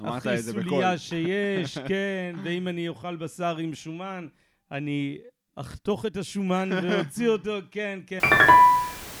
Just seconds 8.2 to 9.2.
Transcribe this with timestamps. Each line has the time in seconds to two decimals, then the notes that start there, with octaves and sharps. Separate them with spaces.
8.23 D7
8.32 A6
8.40 G#6
8.48 B5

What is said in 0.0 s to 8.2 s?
אמרת את זה הכי בקול. סוליה שיש, כן, ואם אני אוכל בשר עם שומן, אני אחתוך את השומן ואוציא אותו, כן, כן.